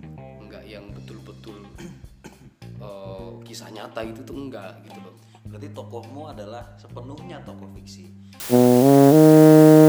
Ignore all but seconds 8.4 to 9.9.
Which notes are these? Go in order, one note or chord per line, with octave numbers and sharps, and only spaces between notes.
B2
C#3
D#3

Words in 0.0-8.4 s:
enggak yang betul-betul eh, kisah nyata gitu tuh enggak gitu loh. Berarti tokohmu adalah sepenuhnya tokoh fiksi,